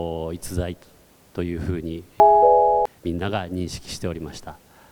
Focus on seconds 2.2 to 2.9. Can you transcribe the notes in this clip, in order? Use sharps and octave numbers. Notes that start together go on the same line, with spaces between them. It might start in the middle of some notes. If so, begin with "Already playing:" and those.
Already playing: G#4 E5 G#5
B4 D5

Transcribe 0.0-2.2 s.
逸材というふうに